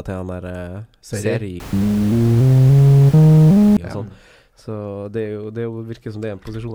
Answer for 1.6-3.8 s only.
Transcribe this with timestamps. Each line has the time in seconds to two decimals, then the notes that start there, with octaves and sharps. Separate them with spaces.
1.73 G2
1.83 G#2
2.12 A#2
2.40 C3
2.69 C#3
3.13 D#3
3.51 G3
3.57 G#3